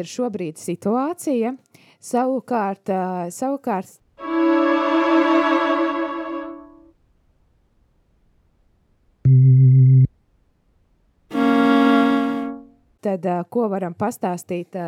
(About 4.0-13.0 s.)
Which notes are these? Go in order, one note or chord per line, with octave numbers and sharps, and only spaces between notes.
D4 E4 C#5
C3
A#3 C#4